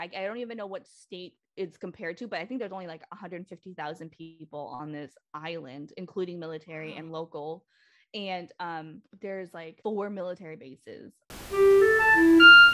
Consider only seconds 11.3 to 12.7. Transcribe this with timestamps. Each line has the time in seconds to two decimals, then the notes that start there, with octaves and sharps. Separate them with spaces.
11.52 G4
11.81 A4
12.00 A5
12.16 E4
12.40 F6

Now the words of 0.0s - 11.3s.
I, I don't even know what state it's compared to, but I think there's only like 150,000 people on this island, including military and local. And um, there's like four military bases